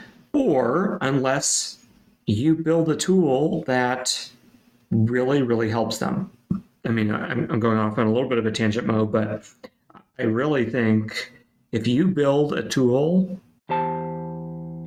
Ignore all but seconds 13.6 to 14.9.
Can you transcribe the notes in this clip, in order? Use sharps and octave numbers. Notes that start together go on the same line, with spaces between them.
E2 G4 C5 A5